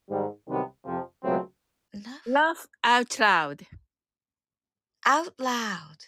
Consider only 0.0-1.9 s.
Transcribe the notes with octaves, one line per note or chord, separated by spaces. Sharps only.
G#2 D#3 G3
C2 C3 D#3 F#3 B3
F2 C3 F3
C#2 B2 F#3 A3 C4